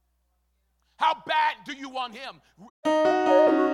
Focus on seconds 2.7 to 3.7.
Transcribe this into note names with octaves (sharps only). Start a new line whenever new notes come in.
D#4 D#5
F#4
F#5
D#4 C#5
D#5
C#4 D#4
F#4